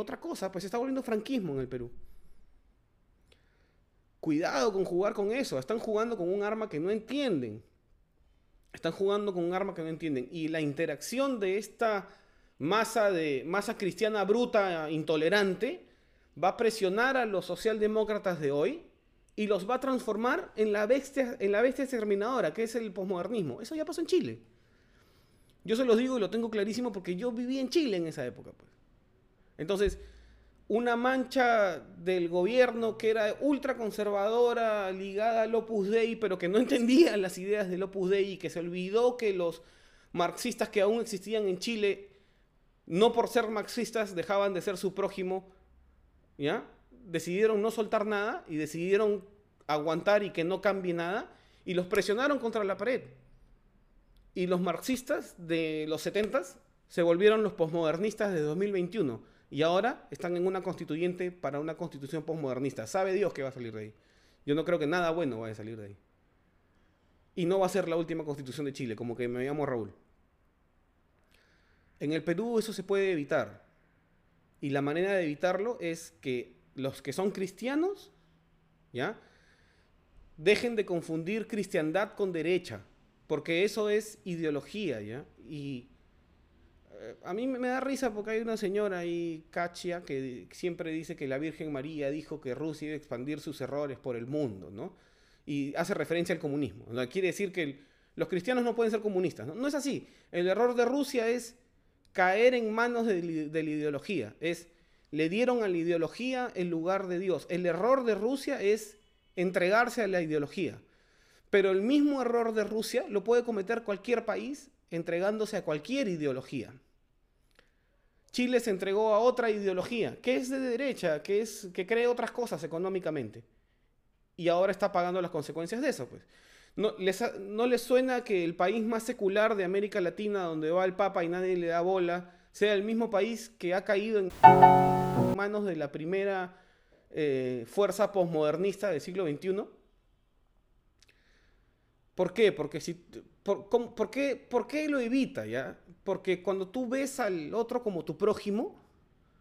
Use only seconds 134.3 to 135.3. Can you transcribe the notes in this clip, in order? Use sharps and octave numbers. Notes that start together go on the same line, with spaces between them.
C#3 F#3 F#5 A5
F#5 A5
B2 F#3